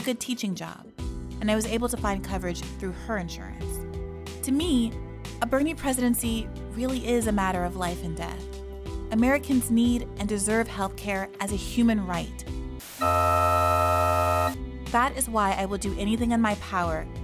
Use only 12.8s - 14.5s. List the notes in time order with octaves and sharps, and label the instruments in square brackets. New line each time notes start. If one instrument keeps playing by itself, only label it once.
[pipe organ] F2 D#5 E6